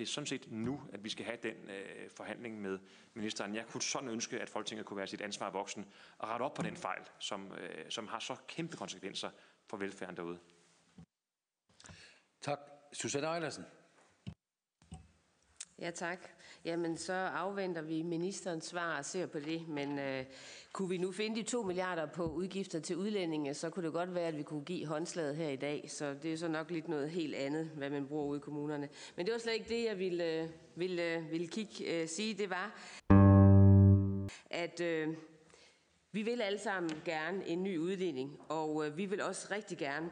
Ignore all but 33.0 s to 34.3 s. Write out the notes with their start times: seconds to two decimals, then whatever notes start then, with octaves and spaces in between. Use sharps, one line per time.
33.10 G2